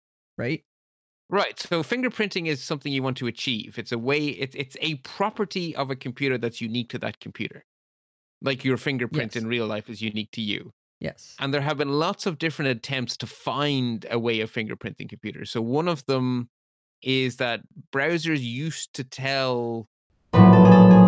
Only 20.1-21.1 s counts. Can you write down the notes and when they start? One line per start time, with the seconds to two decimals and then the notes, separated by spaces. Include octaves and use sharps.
20.33 A#1 A2 F#3 B4
20.53 A4
20.65 G#4
20.72 A4
20.91 G#4